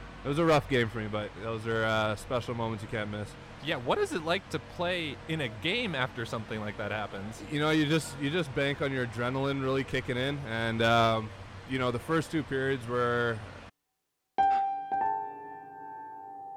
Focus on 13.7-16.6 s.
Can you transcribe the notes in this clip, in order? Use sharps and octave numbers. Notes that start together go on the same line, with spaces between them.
G5
G5
A5